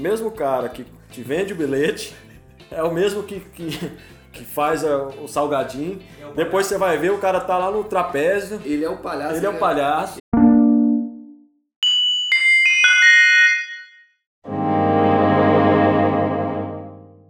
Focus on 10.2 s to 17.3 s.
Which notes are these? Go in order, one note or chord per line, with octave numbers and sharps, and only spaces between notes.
A#3 D4
F#7
C7
D#7
F#6
A#6
G2 D#3 G#3 A#3 C4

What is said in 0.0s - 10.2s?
mesmo cara que te vende o bilhete é o mesmo que, que, que faz o salgadinho. Depois você vai ver, o cara tá lá no trapézio, Ele é o palhaço. ele é o palhaço.